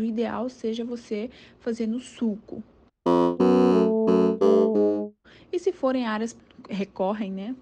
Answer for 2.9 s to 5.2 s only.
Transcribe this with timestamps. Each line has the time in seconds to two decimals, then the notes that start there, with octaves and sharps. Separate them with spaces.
3.06 F2
3.39 F#2 B3
3.73 A3
4.07 F#2
4.41 G2 A3
4.74 G#2 G#3